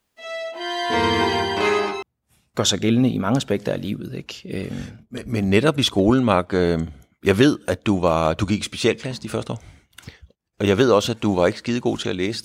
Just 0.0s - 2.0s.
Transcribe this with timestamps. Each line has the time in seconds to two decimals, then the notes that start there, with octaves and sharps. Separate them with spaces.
0.20 E5
0.58 F4 B5 G6
0.90 E2 G2 A#3 B3 E4 A4
1.20 G4 G5 A#5
1.57 G2 G#4 C6 E6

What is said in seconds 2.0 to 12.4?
gør sig gældende i mange aspekter af livet. Ikke? Men, men netop i skolen, Mark, jeg ved, at du var du gik i specialklasse de første år. Og jeg ved også, at du var ikke skide god til at læse.